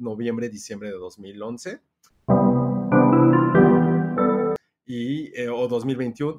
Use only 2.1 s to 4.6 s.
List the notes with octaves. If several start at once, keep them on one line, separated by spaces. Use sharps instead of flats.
C3 E3 G3 B3
C3 E3 G3 B3 D4
E4
F4
E3 G3 B3 G4
E3 G3 B3 A4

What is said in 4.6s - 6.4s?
y, eh, o 2021